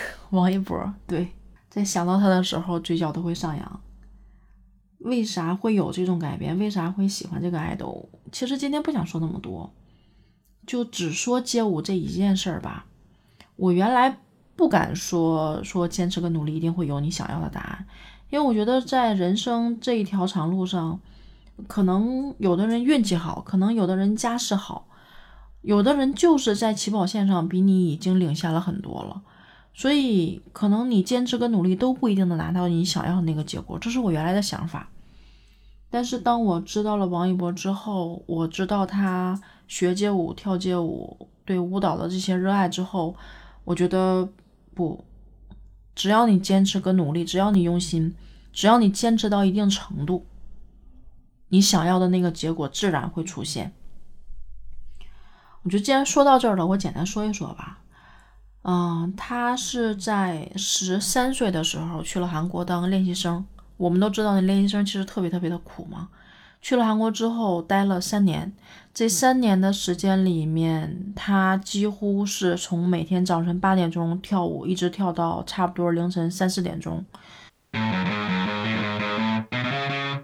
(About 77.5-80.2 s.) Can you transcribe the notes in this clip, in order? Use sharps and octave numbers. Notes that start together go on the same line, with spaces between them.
A2
F#2
F#2
G#2
F#2
G#2
A2
F#2
G#2
G#2
A2
B2
B2
C#3
C#3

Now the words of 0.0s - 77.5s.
王一博，对，在想到他的时候，嘴角都会上扬。为啥会有这种改变？为啥会喜欢这个爱豆？其实今天不想说那么多，就只说街舞这一件事儿吧。我原来不敢说说坚持跟努力一定会有你想要的答案，因为我觉得在人生这一条长路上，可能有的人运气好，可能有的人家世好。有的人就是在起跑线上比你已经领先了很多了，所以可能你坚持跟努力都不一定能拿到你想要的那个结果，这是我原来的想法。但是当我知道了王一博之后，我知道他学街舞、跳街舞、对舞蹈的这些热爱之后，我觉得不，只要你坚持跟努力，只要你用心，只要你坚持到一定程度，你想要的那个结果自然会出现。我觉得既然说到这儿了，我简单说一说吧。嗯，他是在十三岁的时候去了韩国当练习生。我们都知道，那练习生其实特别特别的苦嘛。去了韩国之后，待了三年。这三年的时间里面，他几乎是从每天早晨八点钟跳舞，一直跳到差不多凌晨三四点钟。